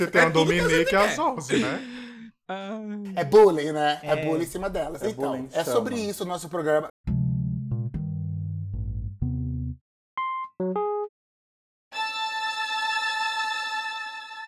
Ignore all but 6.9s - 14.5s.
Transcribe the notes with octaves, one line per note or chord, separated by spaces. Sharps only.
D2 C3 F3 G#3
A#2
G2 D#3
A1
D#2 C3 B3
C6
F#3
G#4
A5 E6 A6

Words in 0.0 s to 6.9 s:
gente tem a Dominique e a Jorge, né? É bullying, né? É, É. bullying em cima delas. É então, bullying, é chama. sobre isso o nosso programa.